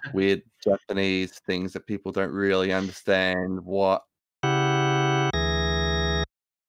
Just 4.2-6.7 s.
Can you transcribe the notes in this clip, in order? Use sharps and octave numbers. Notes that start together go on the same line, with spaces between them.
C#3 E4 G4 F#5
D2 E3 G#4 A#6